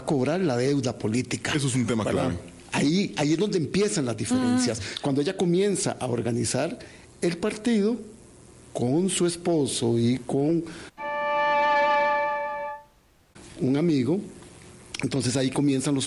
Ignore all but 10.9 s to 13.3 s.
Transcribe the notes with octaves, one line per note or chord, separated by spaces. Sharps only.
D5 A5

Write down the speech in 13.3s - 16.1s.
un amigo, entonces ahí comienzan los